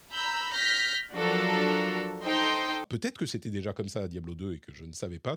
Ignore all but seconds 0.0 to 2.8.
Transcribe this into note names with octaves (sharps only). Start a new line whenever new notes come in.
A#5 B5 E6 G6
F6 G6 A#6 B6
F3 F#3 D4 F#4 A4 A#4
D#4 A4 C5 G5 C6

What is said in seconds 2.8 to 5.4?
Peut-être que c'était déjà comme ça à Diablo 2 et que je ne savais pas,